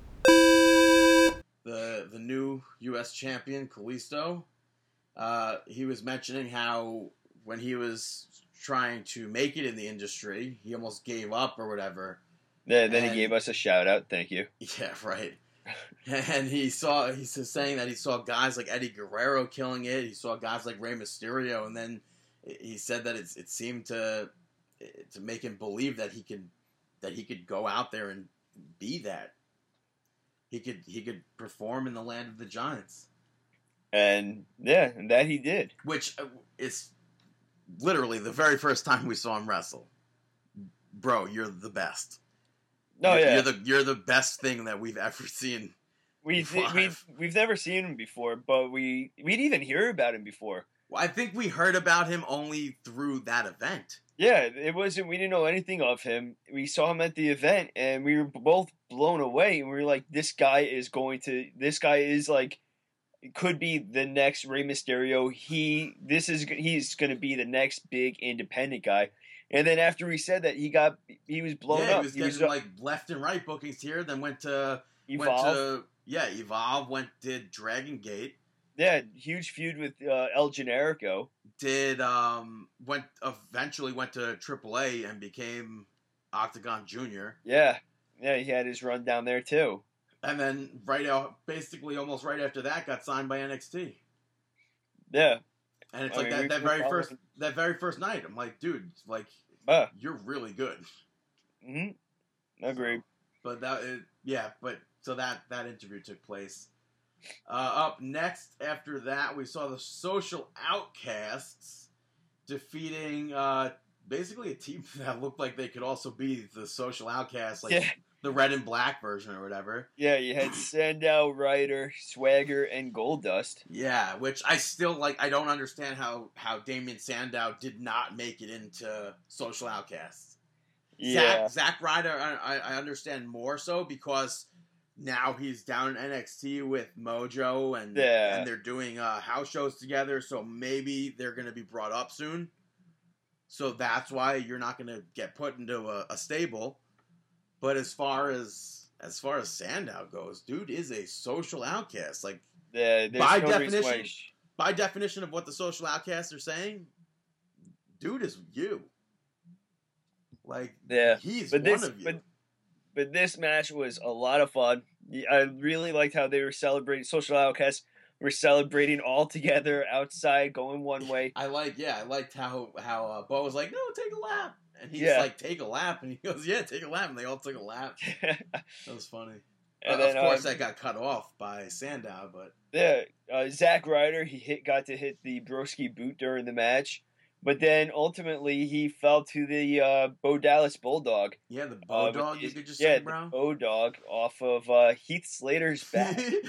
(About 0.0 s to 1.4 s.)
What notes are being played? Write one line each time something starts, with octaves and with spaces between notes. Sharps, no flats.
E4 C5